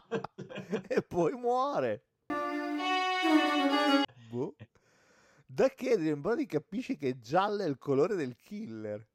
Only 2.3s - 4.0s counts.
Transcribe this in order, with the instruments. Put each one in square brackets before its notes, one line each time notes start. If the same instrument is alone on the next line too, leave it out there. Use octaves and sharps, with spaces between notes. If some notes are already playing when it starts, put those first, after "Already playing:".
Already playing: [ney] D4 [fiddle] F4
[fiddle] F#4
[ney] E4
D#4
D4
D4
C#4
[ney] D4 [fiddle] G#4
[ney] C#4